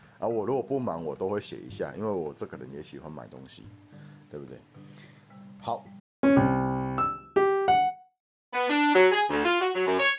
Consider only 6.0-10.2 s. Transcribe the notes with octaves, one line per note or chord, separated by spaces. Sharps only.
C#4
C2
E6
G4
F#5
B3
D4
F#3
G#4
D2
F4
F#4
F#3
F#2
C#5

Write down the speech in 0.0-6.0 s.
啊，我如果不忙，我都会写一下，因为我这个人也喜欢买东西。对不对？好，